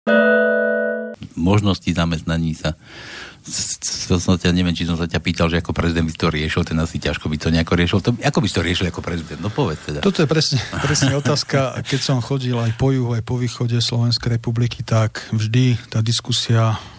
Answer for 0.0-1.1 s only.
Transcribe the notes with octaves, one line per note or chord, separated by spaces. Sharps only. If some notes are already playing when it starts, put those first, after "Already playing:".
A3 B4 D5 E5 F#6